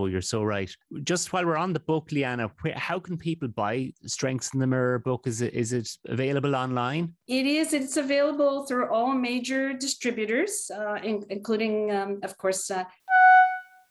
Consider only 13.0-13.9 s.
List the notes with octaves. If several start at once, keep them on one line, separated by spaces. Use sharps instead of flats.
F#5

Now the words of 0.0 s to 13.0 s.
You're so right. Just while we're on the book, Liana, how can people buy Strengths in the Mirror book? Is it is it available online? It is. It's available through all major distributors uh, in, including, um, of course, uh,